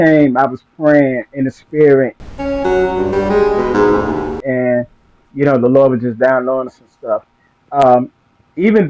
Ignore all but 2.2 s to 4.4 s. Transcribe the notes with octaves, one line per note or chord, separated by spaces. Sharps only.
C#4
F#3
G2
G3
G#3
B2
G#2
D2
D#2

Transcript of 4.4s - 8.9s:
and you know, the Lord was just downloading some stuff. Um, even